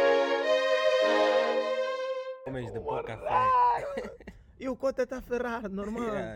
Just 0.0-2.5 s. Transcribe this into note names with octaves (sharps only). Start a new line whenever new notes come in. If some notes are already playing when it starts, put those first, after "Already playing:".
Already playing: C#4 F4 G#4 A#4 C#5
C5 D#5
A#3 D#4 G#4
C5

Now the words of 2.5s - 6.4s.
Homens de pouca morrer." E o Cota está a ferrar, normal. Yeah,